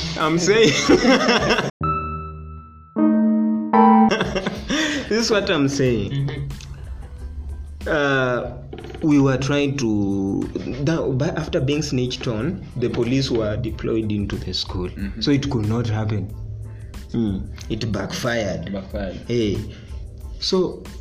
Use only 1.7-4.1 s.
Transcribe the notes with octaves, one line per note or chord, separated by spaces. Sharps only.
D#2 E6
A3 D#4
A3 A4 A#4 G5 B5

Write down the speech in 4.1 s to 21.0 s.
this is what I'm saying. Uh, we were trying to after being snitched on the police were deployed into the school. So it could not happen. Mm. it backfired. Backfired. hey so